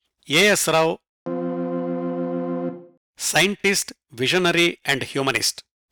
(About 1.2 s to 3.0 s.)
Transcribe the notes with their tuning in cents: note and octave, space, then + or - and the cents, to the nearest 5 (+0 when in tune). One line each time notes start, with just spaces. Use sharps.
F3 +0 C4 -25